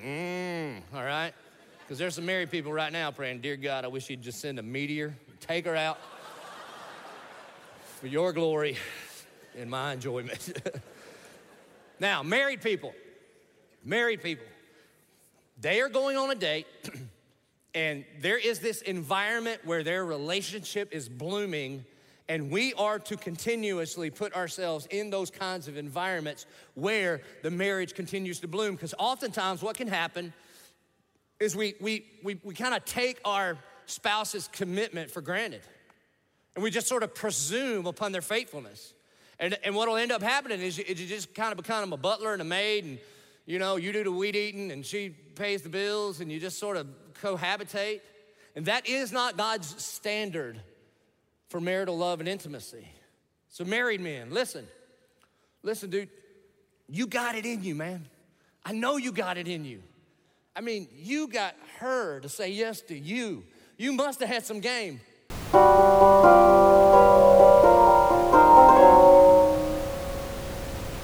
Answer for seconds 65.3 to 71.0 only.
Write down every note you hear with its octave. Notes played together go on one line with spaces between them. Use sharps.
G3 F#4
G3
G3
C4 F4 G4
G3
G3
G3 B4 C#5
G3
G3
F4 A#4 C5
G3
F4
D#4 A#4 C5
C4
C5
F#3 C#5